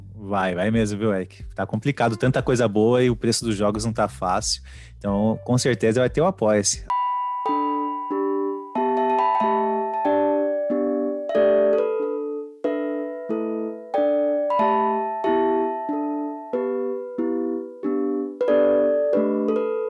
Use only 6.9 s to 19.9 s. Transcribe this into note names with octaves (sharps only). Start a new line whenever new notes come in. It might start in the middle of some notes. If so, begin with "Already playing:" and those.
Already playing: G5 B5
D4 A4 G5 B5
D4 G4
B3 G4 E5 A5
E5 A5
A5
G5 B5
G5
A3 G4 E5 A5
A5
D4 G4 D5 G5
B3 D4 G4
E5
A3 D4 G4 A4 D5
A4
B4
D4 A4
D4 A4 B4 E5
A3 E4 A4
D4 A4 D5 G5
B5
A3 G4 E5 A5
B3 E4 G4 E5 A5
D4 A4
B3 G4 B4
B3 E4 G4
B3 D4 G4
B4
B3 D4 G4 A4 D5
A3 D4 G4 B4
A4
B4